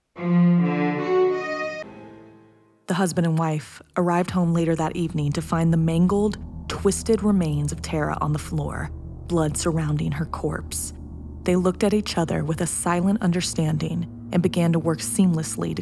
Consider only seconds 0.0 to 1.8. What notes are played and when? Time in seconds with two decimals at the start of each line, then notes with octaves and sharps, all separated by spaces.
0.18 F3
0.63 D3
1.01 F#4
1.33 D#5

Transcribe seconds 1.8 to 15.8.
The husband and wife arrived home later that evening to find the mangled, twisted remains of Tara on the floor, blood surrounding her corpse. They looked at each other with a silent understanding and began to work seamlessly to